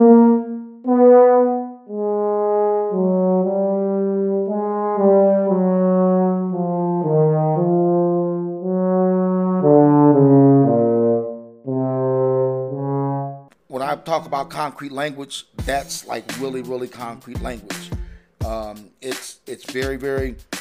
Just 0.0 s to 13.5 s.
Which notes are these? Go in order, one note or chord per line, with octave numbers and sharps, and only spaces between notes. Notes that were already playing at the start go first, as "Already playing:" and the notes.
Already playing: A#3
B3
G#3
F#3
G3
G#3
G3
F#3
F3
D#3
F3
F#3
D3
C#3
A#2
C3
C#3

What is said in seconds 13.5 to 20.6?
when I talk about concrete language, that's like really, really concrete language. Um, it's it's very very